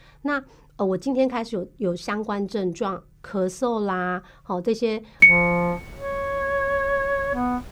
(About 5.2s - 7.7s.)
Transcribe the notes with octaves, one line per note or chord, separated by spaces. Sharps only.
F3 C#7
C#5
B3